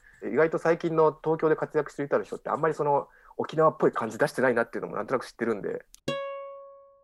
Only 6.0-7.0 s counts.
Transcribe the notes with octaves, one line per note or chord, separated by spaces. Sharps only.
C#5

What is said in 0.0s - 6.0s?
意外と最近の東京で活躍していた人ってあんまりその沖縄っぽい感じ出してないなっていうのもなんとなく知ってるんで。